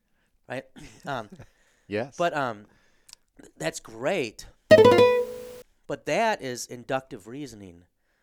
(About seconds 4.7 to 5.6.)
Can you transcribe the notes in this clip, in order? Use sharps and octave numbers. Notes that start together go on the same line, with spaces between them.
D#5
A4
B4
F4
B4